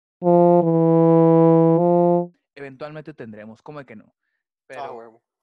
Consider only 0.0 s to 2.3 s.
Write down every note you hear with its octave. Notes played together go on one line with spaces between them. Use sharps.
F3
E3
F3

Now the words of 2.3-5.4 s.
eventualmente tendremos, como de que no. Pero, Ah, güey.